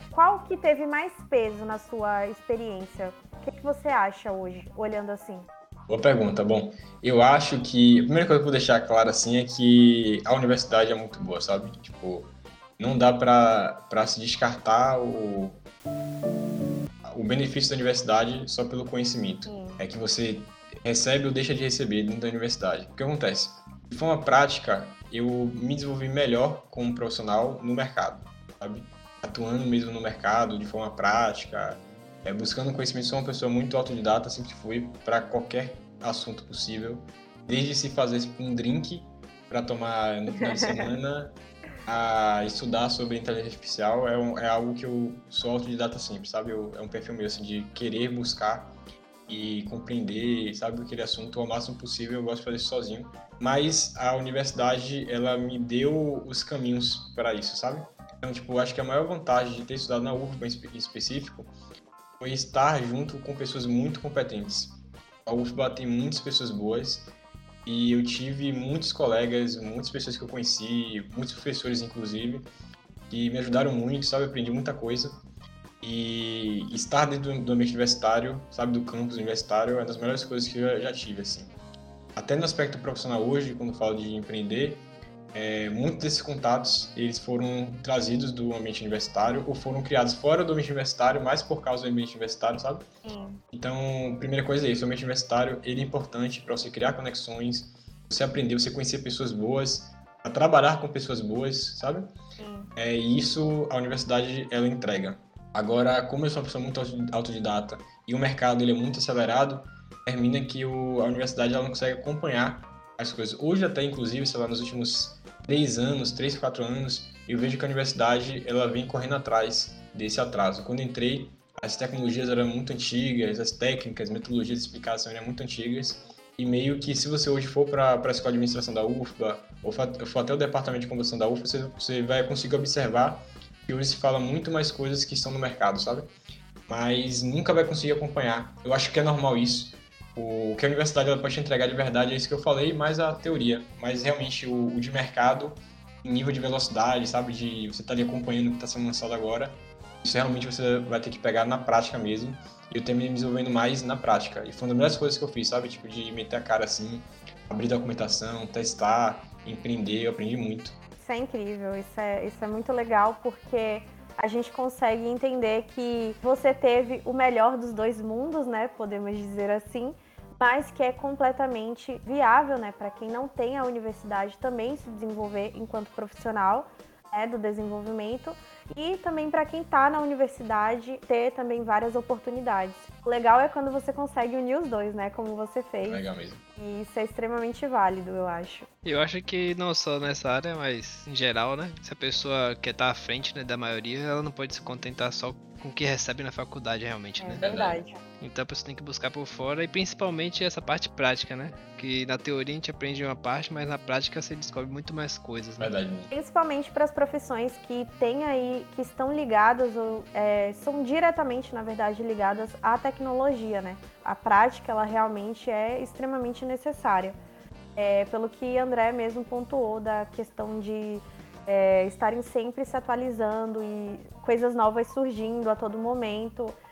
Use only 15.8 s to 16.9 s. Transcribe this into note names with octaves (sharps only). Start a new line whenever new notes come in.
D3 E5
F3 A3 D5
D3 C#5